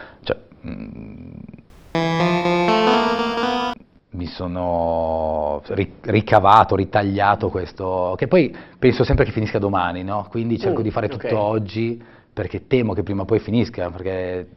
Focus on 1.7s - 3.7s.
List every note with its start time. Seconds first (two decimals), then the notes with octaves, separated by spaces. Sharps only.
1.95 E3
2.20 F3
2.44 F3
2.68 A3
2.87 B3
2.93 A#3
3.18 A#3
3.37 A#3
3.43 B3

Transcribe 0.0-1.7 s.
cioè, mh, mm,